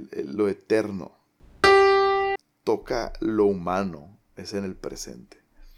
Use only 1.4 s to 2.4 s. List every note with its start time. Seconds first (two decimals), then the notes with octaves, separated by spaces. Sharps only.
1.64 G4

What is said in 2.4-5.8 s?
toca lo humano es en el presente.